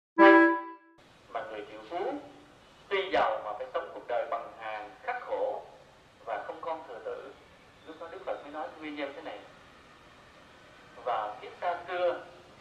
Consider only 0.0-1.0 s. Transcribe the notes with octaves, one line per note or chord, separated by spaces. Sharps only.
G3 E4